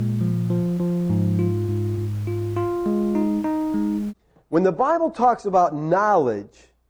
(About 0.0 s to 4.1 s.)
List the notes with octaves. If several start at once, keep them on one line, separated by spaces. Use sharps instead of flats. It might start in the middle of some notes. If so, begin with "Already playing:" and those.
Already playing: A#2 G#3
F3
F3
F3
G#2
F4
G#2
G#2
F4
F4
G#3
D#4
D#4
G#3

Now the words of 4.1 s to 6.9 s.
When the Bible talks about knowledge,